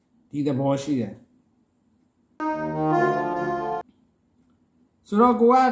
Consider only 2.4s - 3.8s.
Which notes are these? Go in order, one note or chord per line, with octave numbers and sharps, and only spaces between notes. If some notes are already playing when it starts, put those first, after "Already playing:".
Already playing: D#4
D#2
D#3
D2 F4
D3 F3
D2 F4
D3 F3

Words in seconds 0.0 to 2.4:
ဒီသဘောရှိတယ်